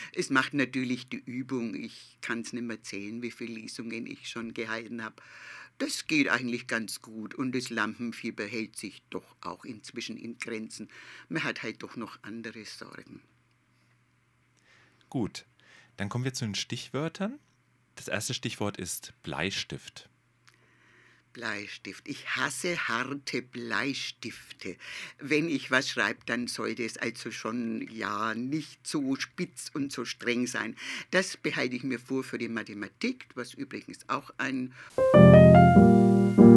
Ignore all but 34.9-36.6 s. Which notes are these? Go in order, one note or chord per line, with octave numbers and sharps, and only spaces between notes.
C5
F2 C3 F3 G#3 D5
D#5
F5
A#2 G3 A#3
A#2 G3 A#3